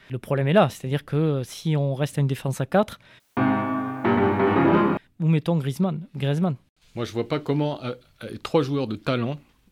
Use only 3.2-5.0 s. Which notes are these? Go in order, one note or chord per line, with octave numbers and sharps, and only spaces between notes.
G#2 C3
G2 A#2
G2
G#2
G2
G#2
C#3 F3
E3 G3
F3 G#3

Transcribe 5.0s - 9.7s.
où mettons Griezmann, Griezmann Moi, je vois pas comment euh, euh, trois joueurs de talent